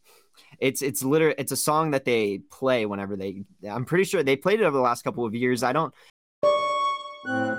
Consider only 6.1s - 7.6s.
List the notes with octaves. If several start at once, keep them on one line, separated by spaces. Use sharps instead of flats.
D5 C#6
A2 C4 F#6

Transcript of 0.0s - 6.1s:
It's it's literally it's a song that they play whenever they. I'm pretty sure they played it over the last couple of years. I don't